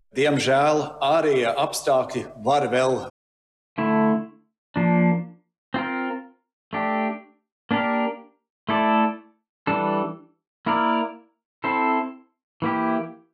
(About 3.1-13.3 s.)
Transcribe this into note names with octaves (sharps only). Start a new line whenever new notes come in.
D3 A3 E4
F3 A#3 D4
C4 F4 A#4
A3 D4 G4
A#3 D4 G4 A#4
A3 E4 A4 D5
E3 G3 D4 A4
A#3 E4 A#4 D5
C4 E4 A4 C5
E3 A#3 E4 G4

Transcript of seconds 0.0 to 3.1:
Diemžēl ārējie apstākļi var vēl